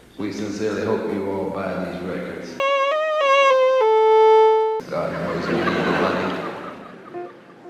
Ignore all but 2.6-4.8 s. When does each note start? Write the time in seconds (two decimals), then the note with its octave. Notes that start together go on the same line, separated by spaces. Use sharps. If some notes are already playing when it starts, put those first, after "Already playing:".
Already playing: C#5
2.91 D#5
3.21 C#5
3.51 C5
3.81 A4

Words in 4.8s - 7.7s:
God knows we need the money.